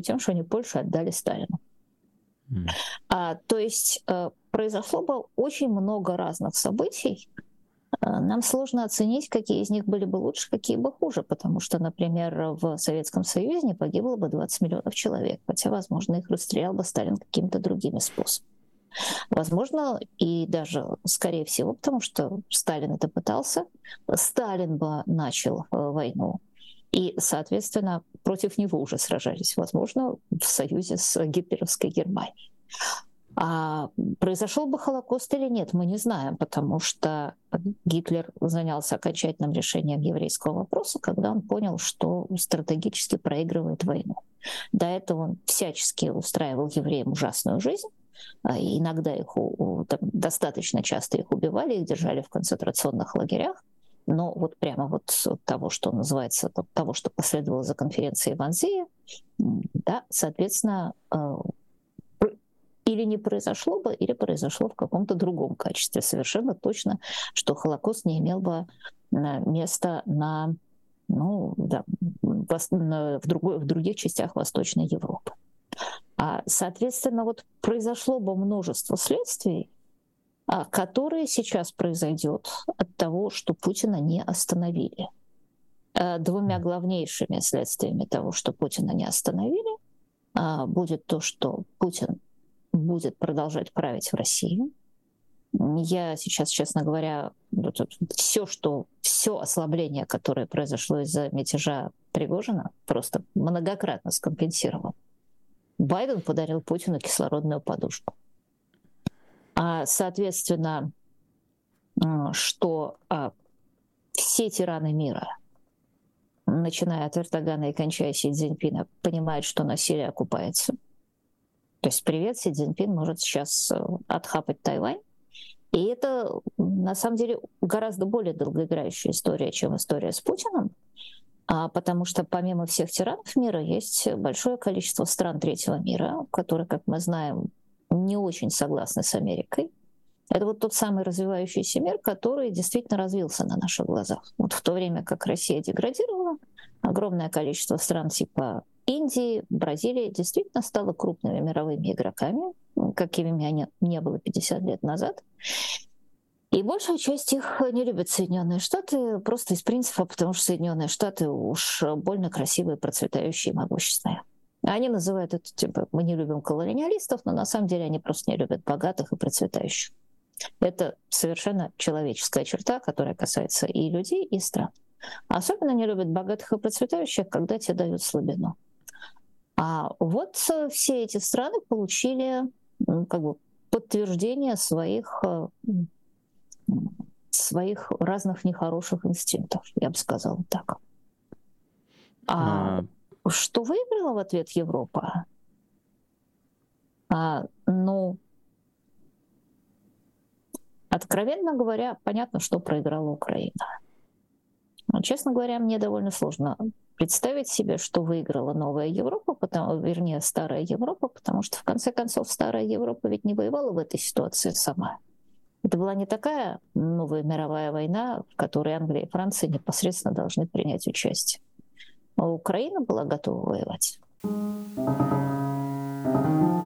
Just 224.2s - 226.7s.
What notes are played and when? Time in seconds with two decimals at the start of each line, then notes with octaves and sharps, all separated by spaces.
224.24 G#3
224.77 C3
224.87 C#3
225.00 C#3
225.11 C#3
226.05 C3
226.15 C#3
226.24 D#3
226.41 F3